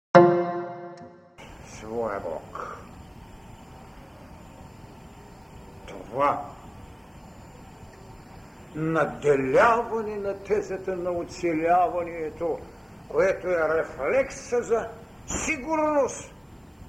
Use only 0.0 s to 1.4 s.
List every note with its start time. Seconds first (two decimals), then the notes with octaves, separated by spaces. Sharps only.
0.15 F3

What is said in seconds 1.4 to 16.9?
своя Бог. Това наделяване на тезата на оцеляването, което е рефлекса за сигурност,